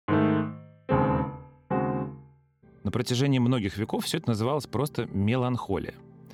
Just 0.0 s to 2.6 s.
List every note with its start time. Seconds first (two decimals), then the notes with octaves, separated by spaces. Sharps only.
0.08 G#2 D#3 A3
0.89 E1 D#2 C#3 G#3 C4
1.70 D#2 C#3 G#3 C4 F#4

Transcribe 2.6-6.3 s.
На протяжении многих веков все это называлось просто меланхолия.